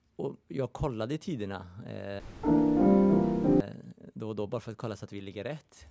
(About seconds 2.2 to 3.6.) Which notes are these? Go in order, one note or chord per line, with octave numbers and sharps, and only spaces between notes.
E3 A#3 D4 A4
G3 C4 F4
E3 A#3 F4
D3 F3 C4 G4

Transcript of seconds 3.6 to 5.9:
då och då bara för att kolla så att vi ligger rätt.